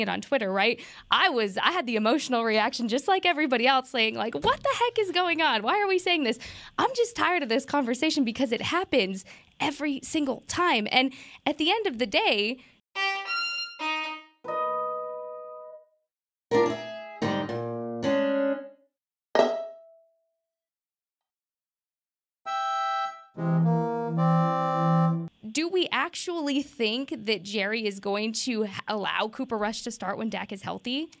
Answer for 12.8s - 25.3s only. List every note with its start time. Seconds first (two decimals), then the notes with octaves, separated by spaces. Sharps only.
12.95 G4
13.27 F6
13.79 D#4
14.44 B4 D#5
16.51 D4 F4 A#4
16.66 G#4 E5
17.22 G#2 D3 G3 D#4
17.49 A#2
18.03 G#3 C#4 D4
19.35 D#5 E5
22.46 E5 G5 E6
23.37 C3 E3 G#3
23.64 A#3
24.17 C4 D5